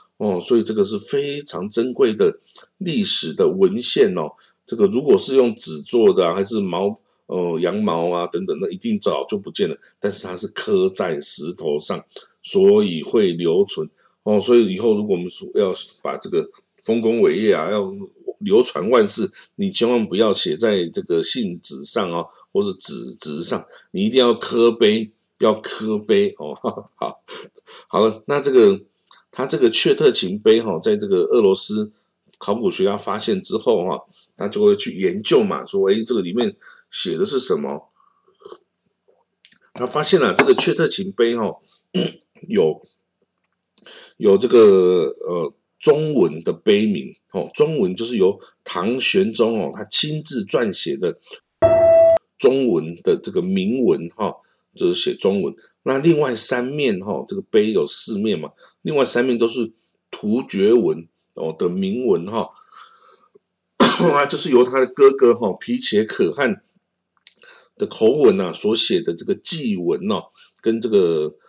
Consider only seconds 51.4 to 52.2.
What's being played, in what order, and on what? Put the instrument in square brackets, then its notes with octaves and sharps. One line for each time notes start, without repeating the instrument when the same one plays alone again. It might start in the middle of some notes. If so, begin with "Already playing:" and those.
[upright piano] E5